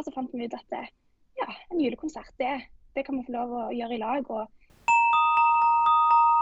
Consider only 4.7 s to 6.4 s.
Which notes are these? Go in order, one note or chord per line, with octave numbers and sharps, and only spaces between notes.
A#5 E7
D#6
A#5
A#5
D#6
A#5